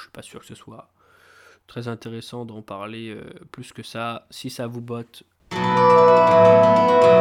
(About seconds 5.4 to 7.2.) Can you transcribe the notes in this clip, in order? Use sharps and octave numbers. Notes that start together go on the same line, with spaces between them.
B2 F#3 A4
B4
D5
E5
B4
F#4
E4
A2 F#3
B3
B3
E4
F#4
B2 F#3